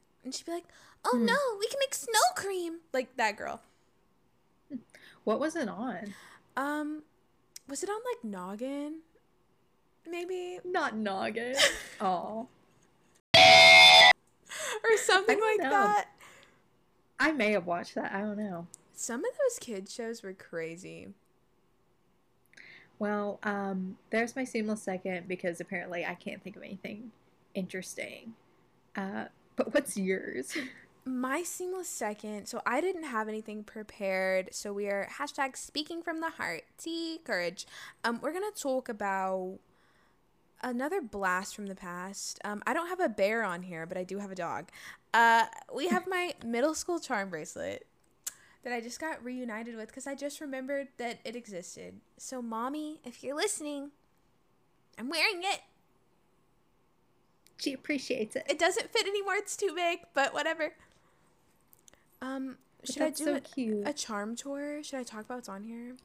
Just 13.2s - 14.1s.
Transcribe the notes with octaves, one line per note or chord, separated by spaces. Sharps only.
E5 F#5